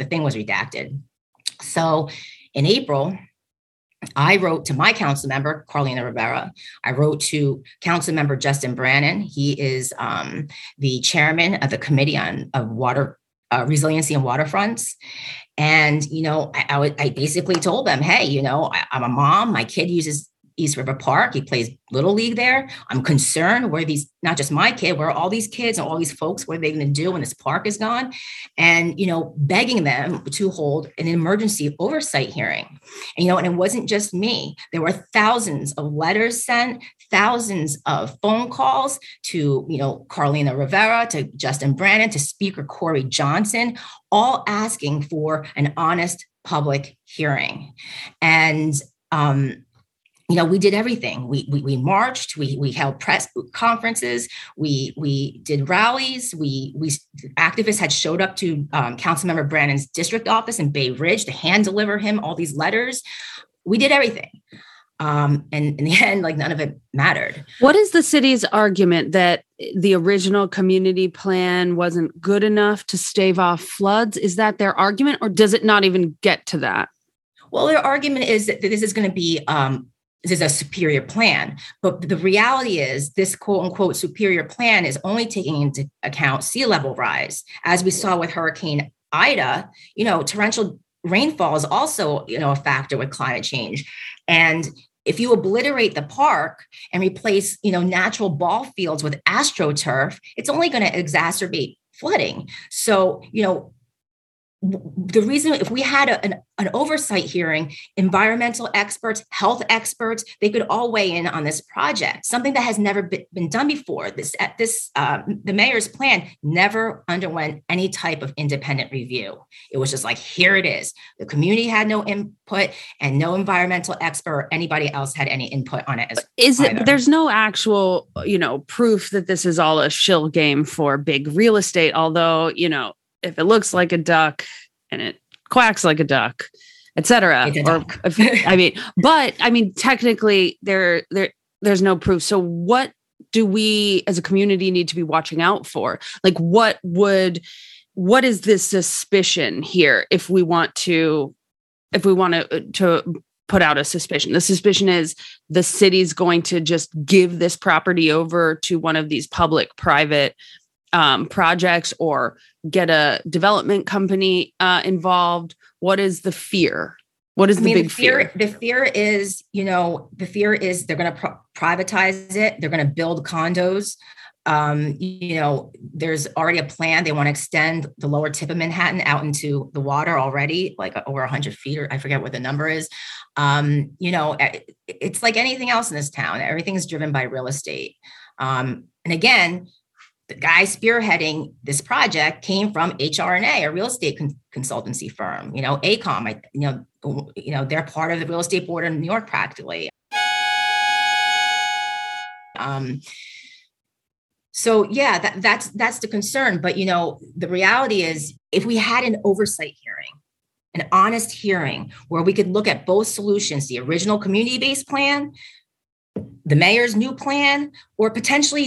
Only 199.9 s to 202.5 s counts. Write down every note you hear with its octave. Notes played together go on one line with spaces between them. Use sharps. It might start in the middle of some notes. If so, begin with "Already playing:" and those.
F#5 G#5